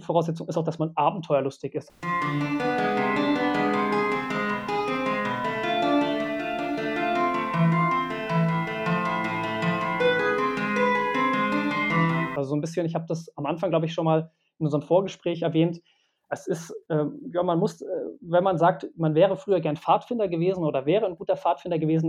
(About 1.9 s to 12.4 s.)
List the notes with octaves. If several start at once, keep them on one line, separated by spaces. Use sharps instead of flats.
F3
D3
D4
B3
G#3
C3
D4
B3
G#3
C3
G#4
C4
G#3
B2
G#4
C4
G#3
B2
A3
F4
D4
A3
A3
F4
D4
A3
F4
C4
A3
E3
F4
C4
A3
E3
A2
A3
F3
A2
A2
A3
F3
A2
B4
G#4
C4
G#3
B4
G#4
C4
G#3
D4
G#3
E3
C3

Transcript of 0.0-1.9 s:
Voraussetzung, ist auch, dass man abenteuerlustig ist.